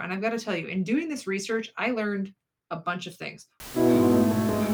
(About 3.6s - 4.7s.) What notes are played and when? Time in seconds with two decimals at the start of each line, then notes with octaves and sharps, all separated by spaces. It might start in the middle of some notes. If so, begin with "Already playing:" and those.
3.76 B2 E4
3.94 G#2
4.12 A3
4.31 A3
4.49 G#3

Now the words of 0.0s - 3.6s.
And I've got to tell you, in doing this research, I learned a bunch of things.